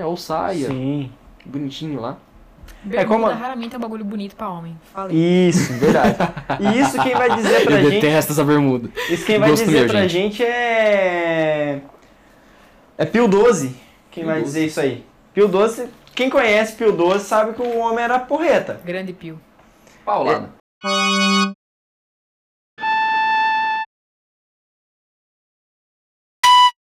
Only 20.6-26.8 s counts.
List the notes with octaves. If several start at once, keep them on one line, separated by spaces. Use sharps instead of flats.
G3 C#6 D#6 F#6
A5
B5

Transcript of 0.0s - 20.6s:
Ou saia, Sim. bonitinho lá. Bermuda como- raramente é um bagulho bonito pra homem. Falei. Isso, verdade. E isso quem vai dizer pra Eu gente. detesto essa bermuda. Isso quem vai Gosto dizer meu, pra gente. gente é. É Pio 12. Quem Pio vai 12. dizer isso aí? Pio 12, quem conhece Pio 12 sabe que o homem era porreta. Grande pio. Paulada.